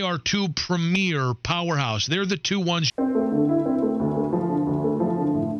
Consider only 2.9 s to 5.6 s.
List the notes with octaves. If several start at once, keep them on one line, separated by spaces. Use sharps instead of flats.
C4
A3
D3
E4
C4
A3
D2
A3
F3
D3
D2
A3
F3
D3
A2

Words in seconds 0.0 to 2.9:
are two premier powerhouse. They're the two ones